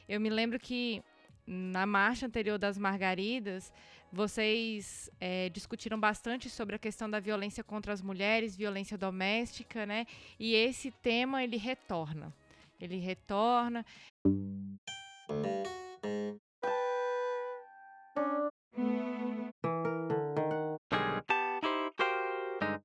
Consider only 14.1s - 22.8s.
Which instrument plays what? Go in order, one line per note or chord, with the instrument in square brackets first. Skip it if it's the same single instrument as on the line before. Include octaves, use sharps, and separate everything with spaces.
[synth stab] G2
[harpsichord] G5
D2
G2
F#4
G#2
[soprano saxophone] B4 [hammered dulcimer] G5 A5
[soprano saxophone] C#4 [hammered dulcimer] D4
[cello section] A3 B3
[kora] E3
A#4
D3
D#3
F#5
[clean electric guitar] B1 D3 D#3 G3 G#3 G#4
B3 G4 A5
D#4 E4 G4 C5
F#4 G4 A#4 C5 F5 G5
G2 D3 G#3 D#4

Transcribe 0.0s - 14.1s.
Eu me lembro que na marcha anterior das Margaridas, vocês é, discutiram bastante sobre a questão da violência contra as mulheres, violência doméstica, né? E esse tema ele retorna. Ele retorna